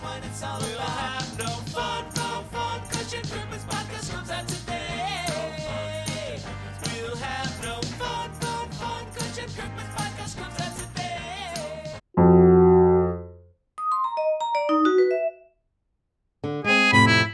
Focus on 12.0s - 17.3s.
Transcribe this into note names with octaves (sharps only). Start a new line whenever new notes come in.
F2 F#4
D#6
C6
A#5
D#5
A#5
D5
D#4
F#4
B4
E5
D3
G#3 C4 G#4
F2 A2 C3 B5
E4